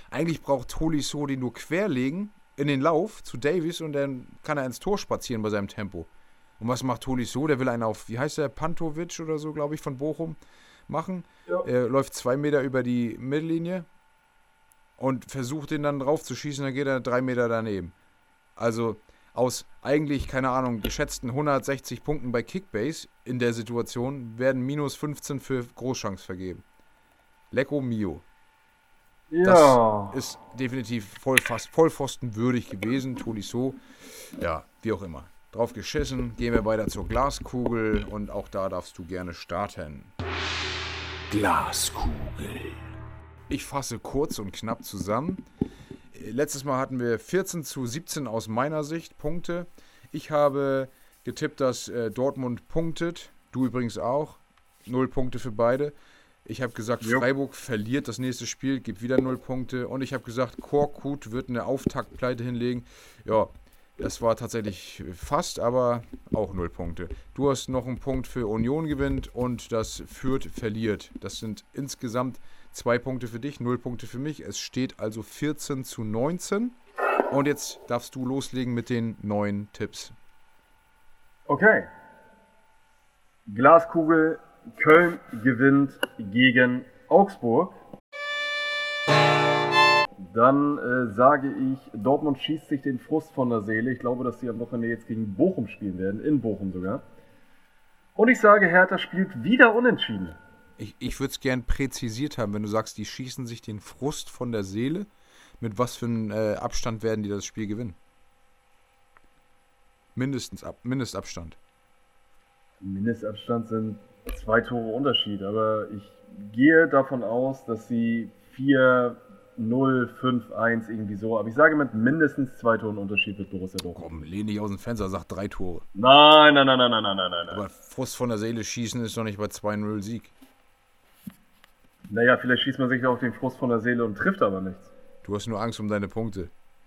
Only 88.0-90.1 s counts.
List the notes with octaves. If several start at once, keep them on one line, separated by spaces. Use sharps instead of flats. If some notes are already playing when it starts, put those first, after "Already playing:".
D5
A#2 D3 G#3
A5 C6